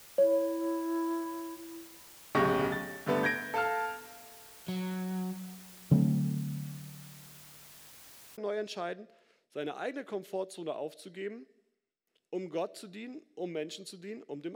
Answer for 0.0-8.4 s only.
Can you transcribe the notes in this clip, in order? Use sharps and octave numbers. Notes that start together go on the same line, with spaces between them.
E4 C#5
D1 B1 C#3 G4 C#6 A#6
A6
G2 D3 A3 B3
G6 G#6 A#6 D7
A4 F5 A5 F6
F#3
D3 F#3 A3 C4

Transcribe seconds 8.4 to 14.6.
neu entscheiden, seine eigene Komfortzone aufzugeben, um Gott zu dienen, um Menschen zu dienen, um dem